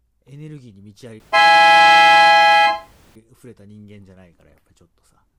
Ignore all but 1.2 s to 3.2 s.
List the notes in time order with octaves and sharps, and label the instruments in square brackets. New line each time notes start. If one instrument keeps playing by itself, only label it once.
[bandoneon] E5 G#5 C6